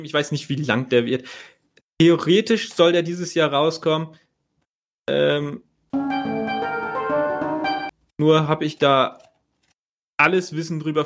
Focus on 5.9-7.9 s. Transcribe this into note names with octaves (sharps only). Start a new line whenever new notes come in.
C#4
G5
A3
G5
A#4
A4
C5
D4
F#4
D#4
G5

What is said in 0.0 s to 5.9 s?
Ich weiß nicht, wie lang der wird. Theoretisch soll der dieses Jahr rauskommen. Ähm,